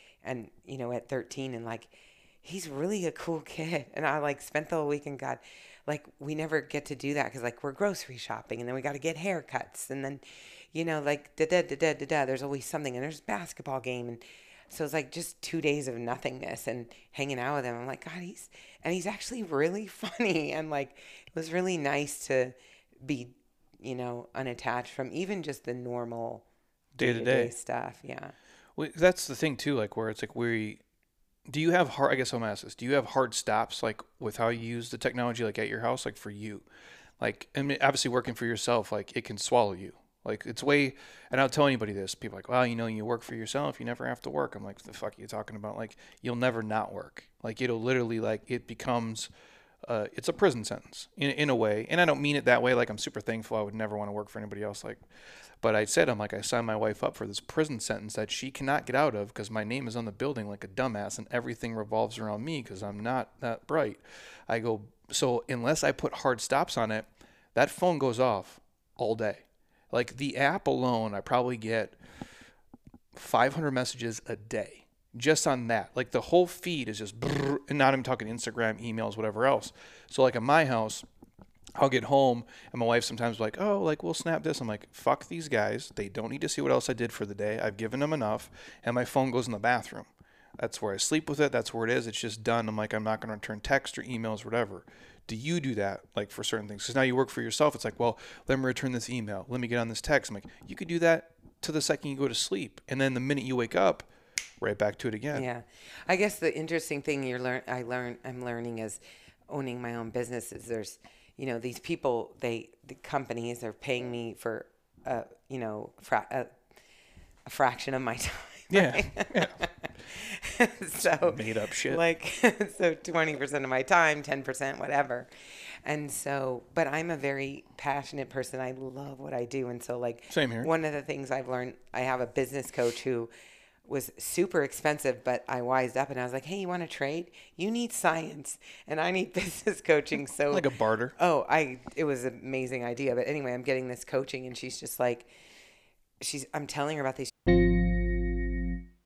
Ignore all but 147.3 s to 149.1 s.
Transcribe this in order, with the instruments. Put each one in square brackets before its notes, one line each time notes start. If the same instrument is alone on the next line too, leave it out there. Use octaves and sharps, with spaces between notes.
[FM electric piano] G#1 F3 C4 F4 A#6 C#7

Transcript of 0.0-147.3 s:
and you know, at thirteen, and like he's really a cool kid. And I like spent the whole weekend, God, like we never get to do that because like we're grocery shopping and then we got to get haircuts and then, you know, like da da da da da da. There's always something and there's basketball game and so it's like just two days of nothingness and hanging out with him. I'm like, God, he's and he's actually really funny and like it was really nice to be, you know, unattached from even just the normal Day to day. stuff. Yeah. Well, that's the thing too. Like where it's like we. Do you have hard? I guess I'm gonna ask this. Do you have hard stops like with how you use the technology, like at your house, like for you? Like, I mean, obviously working for yourself, like it can swallow you. Like it's way, and I'll tell anybody this. People like, well, you know, you work for yourself, you never have to work. I'm like, the fuck are you talking about? Like, you'll never not work. Like it'll literally like it becomes, uh, it's a prison sentence in in a way. And I don't mean it that way. Like I'm super thankful. I would never want to work for anybody else. Like, but I said I'm like I signed my wife up for this prison sentence that she cannot get out of because my name is on the building like a dumbass and everything revolves around me because I'm not that bright. I go so unless I put hard stops on it, that phone goes off all day. Like the app alone, I probably get 500 messages a day just on that. Like the whole feed is just, and not even talking Instagram, emails, whatever else. So like at my house, I'll get home and my wife sometimes like, oh, like we'll snap this. I'm like, fuck these guys. They don't need to see what else I did for the day. I've given them enough, and my phone goes in the bathroom. That's where I sleep with it. That's where it is. It's just done. I'm like, I'm not going to return text or emails, whatever. Do you do that like for certain things? Because now you work for yourself. It's like, well, let me return this email. Let me get on this text. I'm like, you could do that to the second you go to sleep, and then the minute you wake up, right back to it again. Yeah, I guess the interesting thing you're learn I learn I'm learning is owning my own business is there's you know, these people, they, the companies are paying me for, uh, you know, fra- a, a fraction of my time. Yeah. yeah. so Made up shit. like so 20% of my time 10% whatever and so but i'm a very passionate person i love what i do and so like Same here. one of the things i've learned i have a business coach who was super expensive but i wised up and i was like hey you want to trade you need science and i need business coaching so like a barter. Oh, I it was an amazing idea. But anyway, I'm getting this coaching and she's just like she's I'm telling her about this.